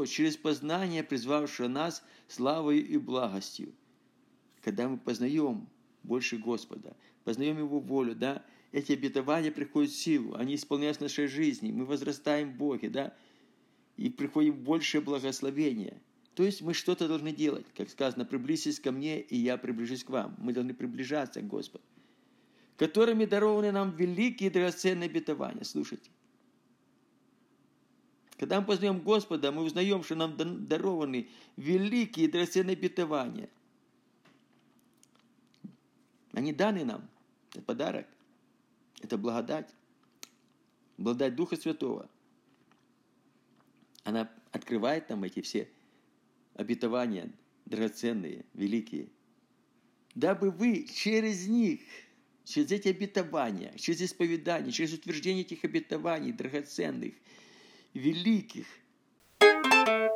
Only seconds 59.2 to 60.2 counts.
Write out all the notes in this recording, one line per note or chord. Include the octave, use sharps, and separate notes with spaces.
D#4 G#4 G#5
C4
A4 A5
A3